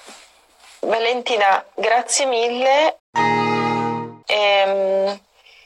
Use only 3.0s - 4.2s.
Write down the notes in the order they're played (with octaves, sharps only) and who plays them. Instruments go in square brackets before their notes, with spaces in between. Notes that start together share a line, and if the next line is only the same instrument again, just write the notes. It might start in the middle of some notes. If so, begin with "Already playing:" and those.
[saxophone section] A#2 D#3 [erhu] G#4 [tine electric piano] A#5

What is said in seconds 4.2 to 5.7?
Ehm,